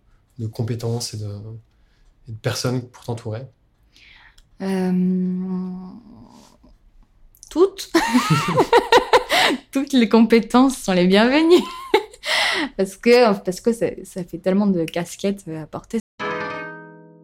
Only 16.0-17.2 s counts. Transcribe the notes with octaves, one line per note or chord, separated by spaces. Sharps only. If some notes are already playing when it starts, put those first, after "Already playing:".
E3 G#3 B3 D4 E4
D#4
D4
D#4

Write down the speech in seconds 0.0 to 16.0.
de compétences et de, et de personnes pour t'entourer? Euh, Toutes. Toutes les compétences sont les bienvenues. parce que, parce que ça, ça fait tellement de casquettes à porter.